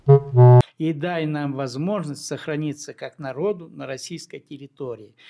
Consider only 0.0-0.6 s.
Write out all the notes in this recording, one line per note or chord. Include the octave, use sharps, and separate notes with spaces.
C#3
B2